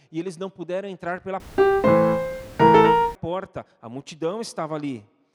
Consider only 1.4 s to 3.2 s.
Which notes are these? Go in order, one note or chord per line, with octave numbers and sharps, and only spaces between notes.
G4
A2 E3 C5
A2 E3 A#4
A4
A#4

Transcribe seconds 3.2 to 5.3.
porta, a multidão estava ali.